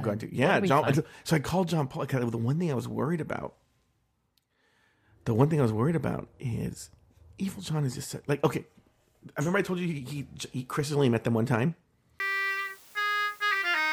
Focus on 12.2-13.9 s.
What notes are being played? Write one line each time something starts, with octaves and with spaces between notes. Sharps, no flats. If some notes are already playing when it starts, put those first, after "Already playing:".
Already playing: G4
G#4
G#4
G4
F4
D#4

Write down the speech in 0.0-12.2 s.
going to. Yeah, John. fun. So I called John Paul. The one thing I was worried about. The one thing I was worried about is Evil John is just like okay. I remember I told you he, he, he Chris only met them one time.